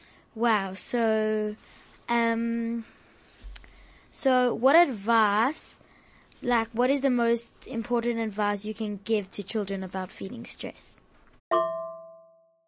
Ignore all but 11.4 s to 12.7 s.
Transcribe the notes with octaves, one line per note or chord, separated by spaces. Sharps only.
E5 C6 D6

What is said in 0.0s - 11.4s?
Wow. So, um, so what advice, like, what is the most important advice you can give to children about feeling stress?